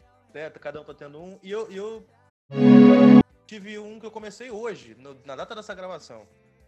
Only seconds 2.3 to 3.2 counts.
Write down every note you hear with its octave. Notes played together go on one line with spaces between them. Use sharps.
C#3 G#3 B3 C#5